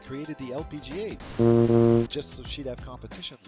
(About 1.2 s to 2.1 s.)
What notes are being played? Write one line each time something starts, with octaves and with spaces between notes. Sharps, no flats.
A#2
A#2